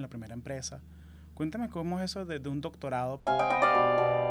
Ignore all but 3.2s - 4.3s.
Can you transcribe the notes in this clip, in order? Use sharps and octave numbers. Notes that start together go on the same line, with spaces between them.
C3 F5 G#5
D#5 G5
B3 D#5 G5
D5 F5
B2
B2